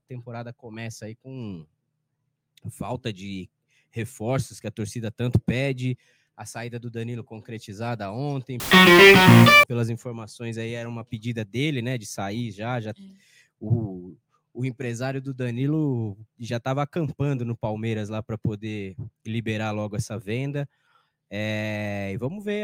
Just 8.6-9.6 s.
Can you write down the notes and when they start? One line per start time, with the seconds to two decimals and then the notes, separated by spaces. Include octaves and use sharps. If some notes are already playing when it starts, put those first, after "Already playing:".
8.73 F#3
8.87 F3
8.99 G3
9.15 F#3
9.27 A#2 F3
9.48 D5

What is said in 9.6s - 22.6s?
pelas informações aí era uma pedida dele, né, de sair já, já o, o empresário do Danilo já estava acampando no Palmeiras lá para poder liberar logo essa venda. É, e vamos ver